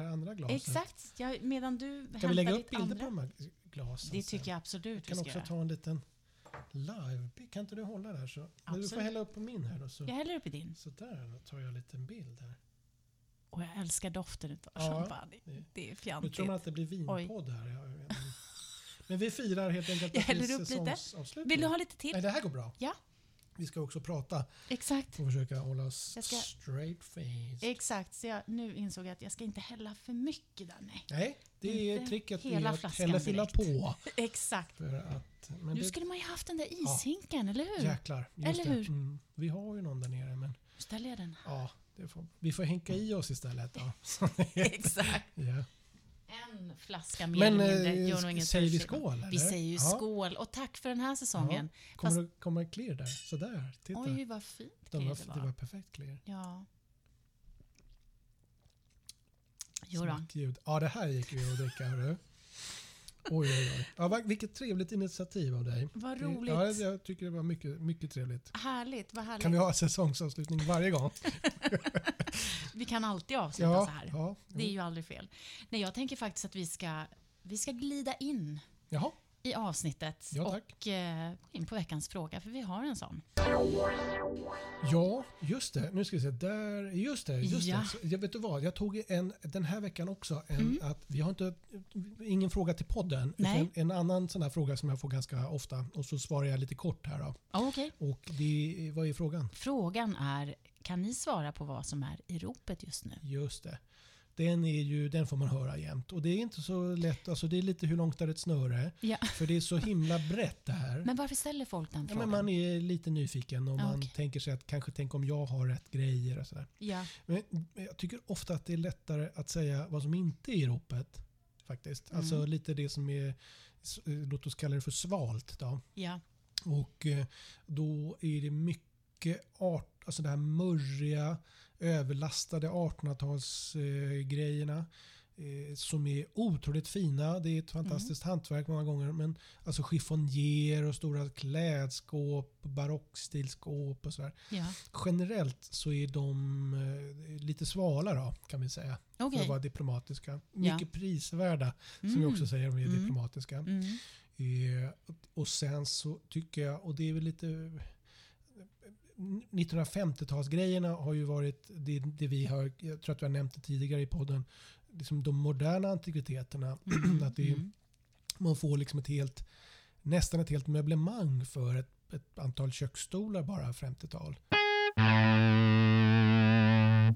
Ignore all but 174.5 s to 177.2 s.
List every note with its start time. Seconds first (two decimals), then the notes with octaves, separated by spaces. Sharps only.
174.53 G#4
174.98 A2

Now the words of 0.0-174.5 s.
här andra glaset. Exakt. Ja, medan du Kan vi lägga hämtar upp ditt bilder andra. på de här glasen Det sen? tycker jag absolut vi kan ska också göra. ta en liten live Kan inte du hålla där så? Men du får Absolut. hälla upp på min här och så. Jag häller upp i din. Så där, då tar jag en liten bild här. Och jag älskar doften av Ja, champagne. det- Det är Nu fjantigt. tror man att det blir vinpodd här. Men vi firar helt enkelt Jag häller upp lite. Vill du ha lite till? Nej, det här går bra. Ja, Vi ska också prata exakt. och försöka hålla ska- straight face. Exakt, så jag, nu insåg jag att jag ska inte hälla för mycket där. Nej. Nej, det är tricket hela att hellre fylla på. Exakt. För att, men Nu det, skulle man ju haft den där ishinken, eller hur? Jäklar. Eller det. hur? Mm, vi har ju någon där nere men Nu ställer jag den. ja, det får, vi får hänka i oss istället. Då. Exakt. ja. En flaska mer Men, eller mindre eh, gör nog ingen säger vi skål, skillnad. Vi eller? säger ju Ja. skål och tack för den här säsongen. Ja. Kommer Fast, det komma clear där? Sådär, titta. oj, vad fint De var, det det var. var perfekt clear. Ja. Jo då. Ja, det här gick ju att dricka. Hörru. Oj, oj, oj. Ja, vilket trevligt initiativ av dig. Vad roligt. Ja, jag tycker det var mycket, mycket trevligt. Härligt, vad härligt. Kan vi ha säsongsavslutning varje gång? Vi kan alltid avsluta Ja, så här. ja, det är ju aldrig fel. Nej, jag tänker faktiskt att vi ska, vi ska glida in Jaha, i avsnittet Ja, och eh, gå in på veckans fråga, för vi har en sån. Ja, just det. Nu ska vi se. Där, just det. Just Ja. det. Jag vet du vad? Jag tog en, den här veckan också en, Mm. att vi har inte, ingen fråga till podden. Nej. utan En annan sån här fråga som jag får ganska ofta och så svarar jag lite kort här. Då. Ja, Okej. Och det, vad är frågan? Frågan är, kan ni svara på vad som är i ropet just nu? Just det. Den, är ju, den får man höra jämt. Och det är inte så lätt. Alltså det är lite hur långt är ett snöre? Ja. För det är så himla brett det här. Men varför ställer folk den Ja, frågan? men man är lite nyfiken och Ja, man tänker sig att kanske tänk om jag har rätt grejer och sådär. Ja. Men jag tycker ofta att det är lättare att säga vad som inte är i ropet. Faktiskt. Mm. Alltså lite det som är, låt oss kalla det för svalt. Då. Ja. Och eh, då är det mycket art, alltså det här murriga, överlastade 1800-talsgrejerna. Eh, som är otroligt fina. Det är ett fantastiskt hantverk många gånger. Men alltså chiffonjer och stora klädskåp, barockstilskåp och sådär. ja. Generellt så är de eh, lite svala då, kan vi säga. För Okej. att vara diplomatiska. Ja. Mycket prisvärda, som vi Mm. också säger om vi är Mm. diplomatiska. Mm. Eh, och sen så tycker jag, och det är väl lite 1950-talsgrejerna har ju varit det, det vi har, jag tror att vi har nämnt det tidigare i podden, liksom de moderna antikviteterna. att det, Mm. Man får liksom ett helt, nästan ett helt möblemang för ett, ett antal köksstolar bara 50-tal.